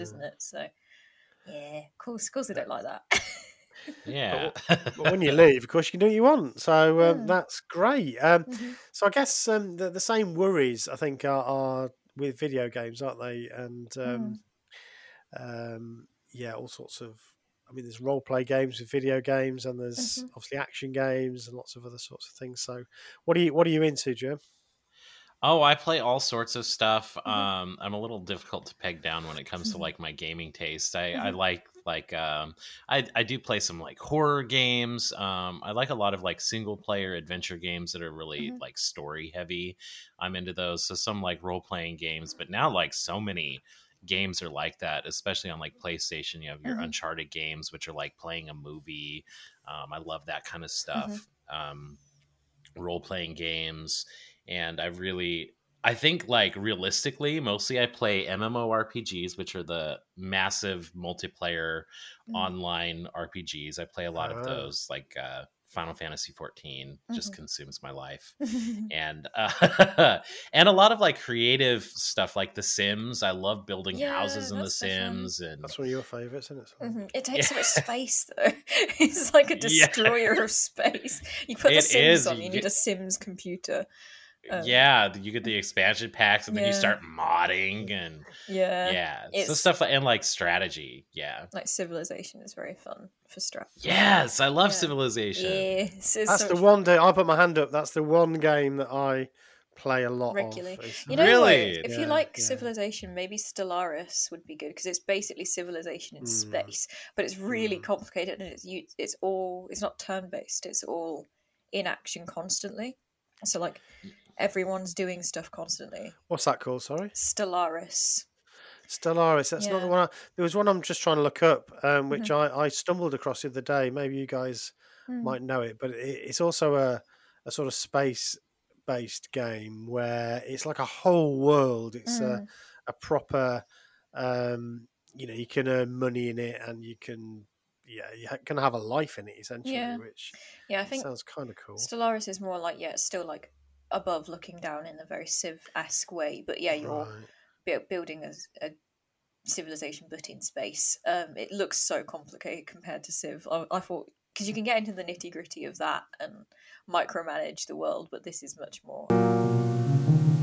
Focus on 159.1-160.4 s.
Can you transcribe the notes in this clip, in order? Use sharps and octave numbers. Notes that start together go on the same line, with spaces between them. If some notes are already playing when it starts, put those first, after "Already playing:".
Already playing: A#2 F#3 A#3
B2
C#3
D#3